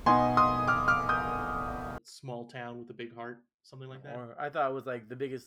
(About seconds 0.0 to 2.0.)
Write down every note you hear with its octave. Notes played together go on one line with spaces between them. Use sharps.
B2 B3 D#4 G#5 C6
C6 D#6
D6 F6
D6 F6
D#6 G6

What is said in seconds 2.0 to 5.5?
small town with a big heart, something like that. Or I thought it was like the biggest